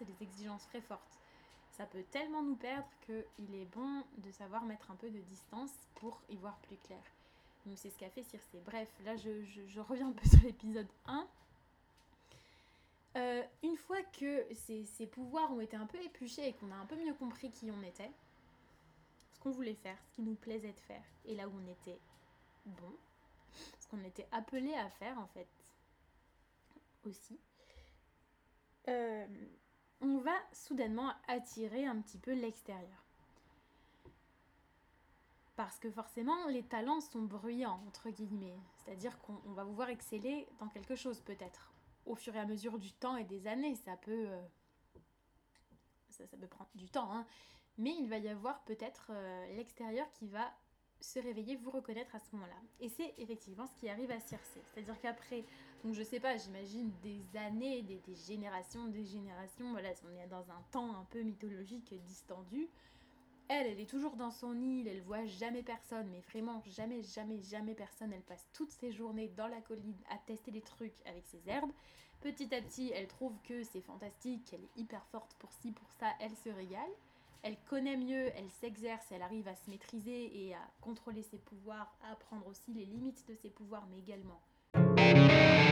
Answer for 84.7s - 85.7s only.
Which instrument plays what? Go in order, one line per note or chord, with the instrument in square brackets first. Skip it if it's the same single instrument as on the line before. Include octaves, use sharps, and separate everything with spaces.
[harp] A2 C#3 F3
[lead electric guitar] F4 A#4 [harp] D5 G5
[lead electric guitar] C#3
[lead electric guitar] F2 D#4 [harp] F#4
[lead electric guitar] D#3 A4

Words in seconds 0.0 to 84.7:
et des exigences très fortes. Ça peut tellement nous perdre qu'il est bon de savoir mettre un peu de distance pour y voir plus clair. Donc c'est ce qu'a fait Circe. Bref, là je, je reviens un peu sur l'épisode 1. Euh, une fois que ces, pouvoirs ont été un peu épluchés et qu'on a un peu mieux compris qui on était, ce qu'on voulait faire, ce qui nous plaisait de faire, et là où on était bon, ce qu'on était appelé à faire en fait aussi, euh, on va soudainement attirer un petit peu l'extérieur. Parce que forcément, les talents sont bruyants, entre guillemets. C'est-à-dire qu'on va vous voir exceller dans quelque chose peut-être au fur et à mesure du temps et des années. Ça peut, euh, ça, peut prendre du temps, hein. mais il va y avoir peut-être euh, l'extérieur qui va se réveiller, vous reconnaître à ce moment-là. Et c'est effectivement ce qui arrive à Circé. C'est-à-dire qu'après, donc je sais pas, j'imagine des années, des, des, générations, des générations, voilà, on est dans un temps un peu mythologique distendu. Elle, elle est toujours dans son île, elle voit jamais personne, mais vraiment jamais, jamais, jamais personne. Elle passe toutes ses journées dans la colline à tester des trucs avec ses herbes. Petit à petit, elle trouve que c'est fantastique, qu'elle est hyper forte pour ci, pour ça, elle se régale. Elle connaît mieux, elle s'exerce, elle arrive à se maîtriser et à contrôler ses pouvoirs, à apprendre aussi les limites de ses pouvoirs, mais également